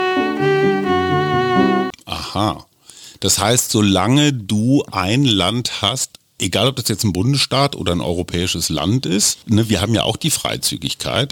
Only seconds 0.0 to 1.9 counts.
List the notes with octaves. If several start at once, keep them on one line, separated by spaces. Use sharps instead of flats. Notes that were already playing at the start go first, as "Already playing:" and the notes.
Already playing: F#4
A3 D4
D3 G4
G3 D4
F#2 F#4
D3 A3
B2
G3 C4 E4